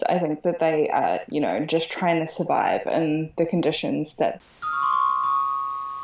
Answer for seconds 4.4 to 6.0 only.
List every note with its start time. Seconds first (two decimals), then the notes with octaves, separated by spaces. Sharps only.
4.62 D#6 F6
4.73 C#6 D#6
4.82 C6 D6
4.93 C#6 D#6
5.24 C#6 D#6